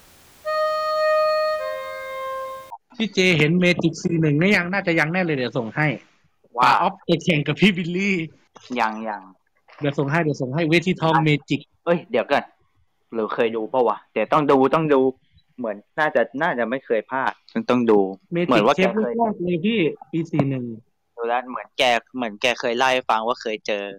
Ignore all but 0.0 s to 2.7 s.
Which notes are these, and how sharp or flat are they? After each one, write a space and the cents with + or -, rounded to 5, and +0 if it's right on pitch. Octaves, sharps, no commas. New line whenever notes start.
D#5 -5
C5 +20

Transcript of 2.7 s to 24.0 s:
พี่เจเห็นเมจิกซีหนึ่งนี่ยังน่าจะยังแน่เลยเดี๋ยวส่งให้ว่าป่าออฟจะแข่งกับพี่บิลลี่ยังยังเดี๋ยวส่งให้เดี๋ยวส่งให้เวทีทองเมจิกเอ้ยเดี๋ยวก่อนหรือเคยดูปะวะเดี๋ยวต้องดูต้องดูเหมือนน่าจะน่าจะไม่เคยพลาดต้องต้องดูเมเหมืจิอกนว่าเชแกฟเคยแรกๆเลยพี่ปีสี่หนึ่งดูแล้วเหมือนแกเหมือนแกเคยเล่าให้ฟังว่าเคยเจอ